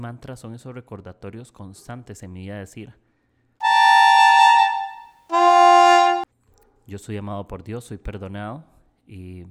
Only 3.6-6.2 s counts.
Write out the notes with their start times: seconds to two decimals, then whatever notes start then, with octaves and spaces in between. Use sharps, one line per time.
3.63 G5 A5 A#5
5.32 F4 G5